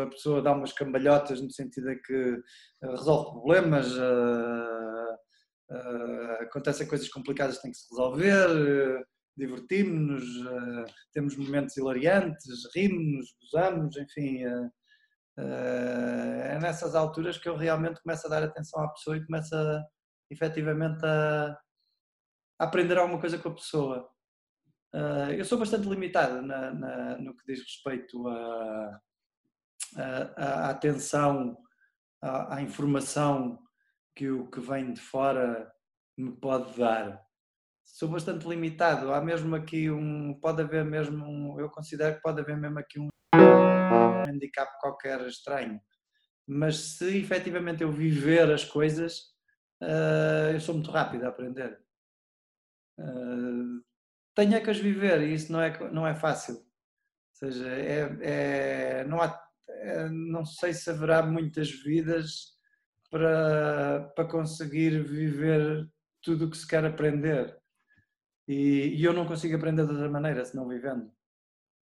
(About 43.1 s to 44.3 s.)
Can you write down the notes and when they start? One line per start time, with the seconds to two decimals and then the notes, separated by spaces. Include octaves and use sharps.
43.33 E3
43.39 B2 F#3
43.90 A#2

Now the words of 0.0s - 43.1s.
a pessoa dá umas cambalhotas no sentido de que uh, resolve problemas, uh, uh, acontecem coisas complicadas que têm que se resolver, divertimos-nos, temos momentos hilariantes, rimos, gozamos, enfim. é nessas alturas que eu realmente começo a dar atenção à pessoa e começo a, efetivamente a, a aprender alguma coisa com a pessoa. Uh, eu sou bastante limitado na, na, no que diz respeito à atenção, à, informação que o que vem de fora me pode dar. Sou bastante limitado. Há mesmo aqui um. Pode haver mesmo. Um, eu considero que pode haver mesmo aqui um